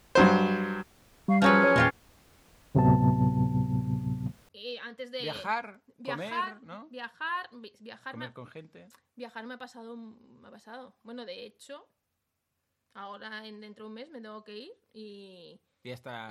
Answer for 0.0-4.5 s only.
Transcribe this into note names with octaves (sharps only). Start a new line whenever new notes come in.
G2 F#3 C5
G3 F5 C#6
F3 F#3 C#4 G#4 B4 F6
C#5
E2 A#2 G#3 F4 G4
D2 A2 C3 F#3 B3 A5